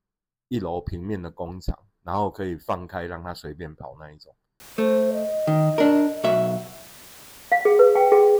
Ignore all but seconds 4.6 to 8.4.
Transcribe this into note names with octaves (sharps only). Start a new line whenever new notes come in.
A3 C5
D#5
D#3
D4 A#4
B1 F#4 E5
F5
G#4
B4
G5
G#4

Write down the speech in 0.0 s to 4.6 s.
一楼平面的工厂，然后可以放开让它随便跑那一种。